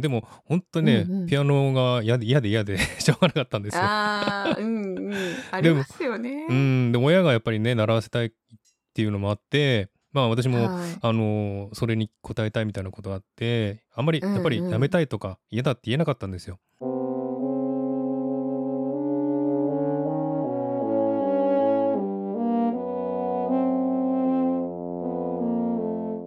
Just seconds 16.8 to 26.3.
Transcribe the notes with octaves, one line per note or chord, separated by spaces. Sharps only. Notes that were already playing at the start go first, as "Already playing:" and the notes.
Already playing: C3 B3
C#3 C4
D4
D3 C#4
D#3
B2
A2
G2
A2
G2 G3
G2 A#3
F#2 B3
C4
F2
B3
A#3
A3